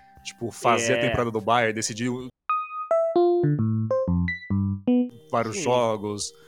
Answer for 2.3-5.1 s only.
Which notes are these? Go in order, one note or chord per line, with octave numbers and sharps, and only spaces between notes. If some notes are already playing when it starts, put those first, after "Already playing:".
D#6
E5
F4
D3
A2
C5
F2
B6
G2
B3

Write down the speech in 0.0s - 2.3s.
tipo, fazer É. a temporada do Bayern, decidir